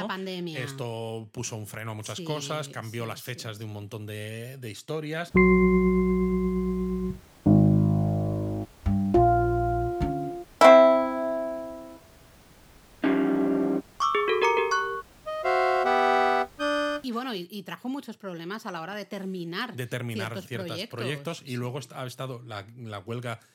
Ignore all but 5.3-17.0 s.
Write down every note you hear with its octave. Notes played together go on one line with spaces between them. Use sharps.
A#1 F#3 F#4 C6 C7
G#1
G2
A#1 F4
D3 C#4
C4 E4 E5
E3 F3 G3 C#4 D#4
C#6 D6 E6
G#4
F#4 A4
G4 A#4 A#5 D6 C#7
G4 A#4
C#6 F#6
D#5
F#4 C5 E5 F5
B3 G4 E5 F#5
D4 D#6 G6